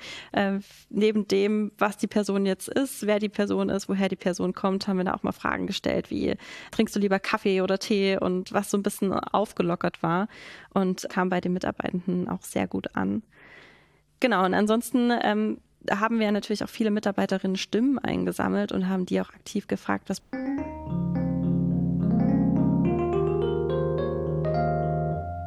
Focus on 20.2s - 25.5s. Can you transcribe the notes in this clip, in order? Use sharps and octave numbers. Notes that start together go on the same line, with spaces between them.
C4
C#4
D#2 D#4
C#3 F3
D#2 C4
C#3 F3
D#2
C#3 F3 G#3
A#3
C4
D#2 C#4
C#3 F3 D#4
D#2 F4
F4
D#3 G4
G#4
D#2 A#4
D#3 C5
D#2 C#5
D#3
D#5
D#2 F5
D#3
F2